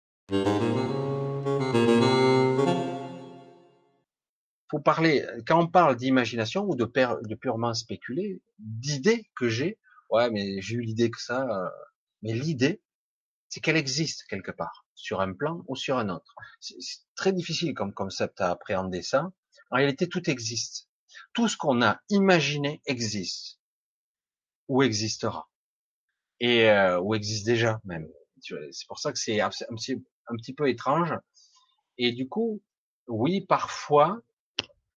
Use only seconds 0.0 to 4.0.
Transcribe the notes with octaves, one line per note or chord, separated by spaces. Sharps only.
G2
G#2
A#2
C3
C#3
C#3
C3
A#2
A#2
C3
C#3
F3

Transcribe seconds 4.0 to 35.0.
faut parler, quand on parle d'imagination ou de, de purement spéculer, d'idées que j'ai, ouais, mais j'ai eu l'idée que ça. Euh, mais l'idée, c'est qu'elle existe quelque part, sur un plan ou sur un autre. C'est très difficile comme concept à appréhender ça. En réalité, tout existe. Tout ce qu'on a imaginé existe ou existera et euh, ou existe déjà même. C'est pour ça que c'est un un petit peu étrange. Et du coup, oui, parfois,